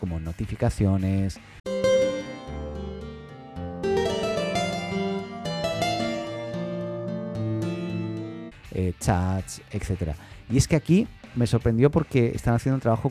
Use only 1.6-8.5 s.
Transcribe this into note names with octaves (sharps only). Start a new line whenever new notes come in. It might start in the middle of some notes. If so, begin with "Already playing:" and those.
G3 C5
C5
A#3
D4
C3
D2
G3
A#3
C3
F2
A3 G4
A#4
E5
G2 D5
E5
F3 D5
F5
G2
F5
G3
A#3
E3 D5
E5
A2
F5
A#3 D5
A#2
F3
A#2
A3
A2
F3 E5
A2
A#3